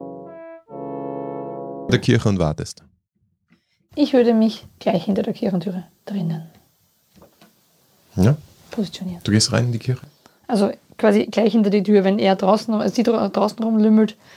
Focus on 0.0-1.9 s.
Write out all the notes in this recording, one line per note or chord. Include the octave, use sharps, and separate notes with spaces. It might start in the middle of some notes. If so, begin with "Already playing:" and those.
Already playing: F#2 C#3 E3
E4
C#2 C#3 E3 A4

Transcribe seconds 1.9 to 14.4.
der Kirche und wartest? Ich würde mich gleich hinter der Kirchentüre drinnen Ja. positionieren. Du gehst rein in die Kirche? Also quasi gleich hinter die Tür, wenn er draußen, also sie dra- draußen rumlümmelt,